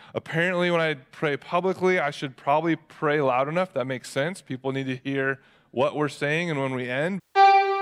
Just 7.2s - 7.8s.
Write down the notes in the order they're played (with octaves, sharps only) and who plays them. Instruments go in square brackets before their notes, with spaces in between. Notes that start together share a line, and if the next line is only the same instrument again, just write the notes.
[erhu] G4